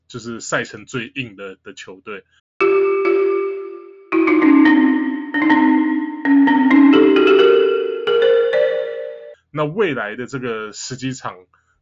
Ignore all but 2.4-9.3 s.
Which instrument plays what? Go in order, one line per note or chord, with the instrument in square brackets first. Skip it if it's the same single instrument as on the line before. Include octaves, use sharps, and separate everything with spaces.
[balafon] F4 G4
F4 G4
E4 F#4
D#4 F4
C#4 D#4
C4 D4
D4
D#4
C4 D4
C#4
C4 D4
C#4 D#4
G4 A4
F#4 G#4
G4 A4
G#4 A#4
G#4 A#4
A#4 C5
C5 D5